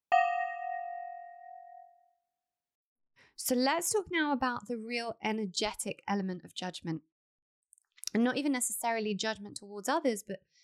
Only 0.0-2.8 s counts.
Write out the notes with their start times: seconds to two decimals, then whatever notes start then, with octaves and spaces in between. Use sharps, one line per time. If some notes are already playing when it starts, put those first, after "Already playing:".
0.12 F5 F#5 A#6